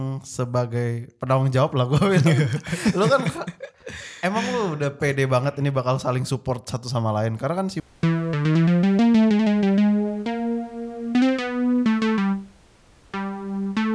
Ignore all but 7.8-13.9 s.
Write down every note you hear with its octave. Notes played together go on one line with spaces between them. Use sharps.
E3
D3
D#3
E3
F3
G3
A#3
A3
G#3
A3
G#3
G3
G#3
A#3
B3
C4
B3
A3
A3
G3
G3
A3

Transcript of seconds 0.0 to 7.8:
sebagai penanggung jawab lah gue bilang. lu kan emang lu udah pede banget ini bakal saling support satu sama lain. Karena kan si